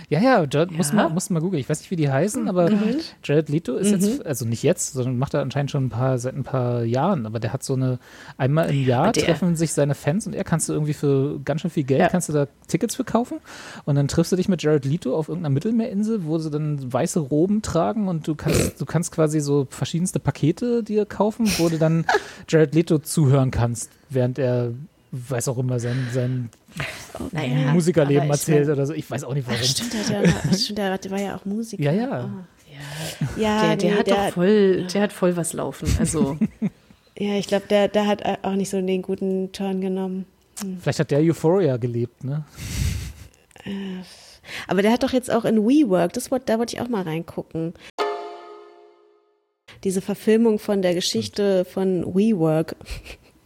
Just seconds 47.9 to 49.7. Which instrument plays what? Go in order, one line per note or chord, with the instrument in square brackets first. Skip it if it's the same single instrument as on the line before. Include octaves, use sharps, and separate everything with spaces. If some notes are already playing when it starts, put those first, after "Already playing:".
[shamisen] F3 G#4 D5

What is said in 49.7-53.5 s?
diese Verfilmung von der Geschichte von WeWork,